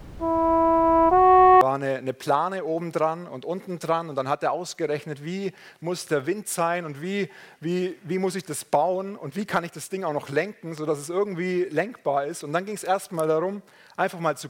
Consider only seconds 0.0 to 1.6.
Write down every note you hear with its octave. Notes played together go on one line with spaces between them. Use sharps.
E4
F#4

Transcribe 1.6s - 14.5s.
war eine, eine Plane oben dran und unten dran und dann hat er ausgerechnet, wie muss der Wind sein und wie, wie, wie muss ich das bauen und wie kann ich das Ding auch noch lenken, sodass es irgendwie lenkbar ist. Und dann ging es erstmal darum, einfach mal zu